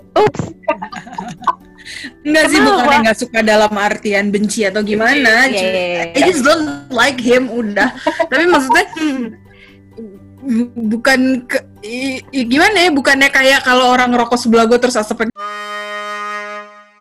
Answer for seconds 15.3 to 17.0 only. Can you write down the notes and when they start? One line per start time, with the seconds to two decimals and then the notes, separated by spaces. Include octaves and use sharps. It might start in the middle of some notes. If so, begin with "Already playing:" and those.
15.39 G#3 D#5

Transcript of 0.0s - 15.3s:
Ups. Enggak sih bukan nggak suka dalam artian benci atau gimana. Iya, Cuma- iya, iya. I just don't like him udah. Tapi maksudnya bukan ke, i- i- gimana ya bukannya kayak kalau orang rokok sebelah gue terus asapnya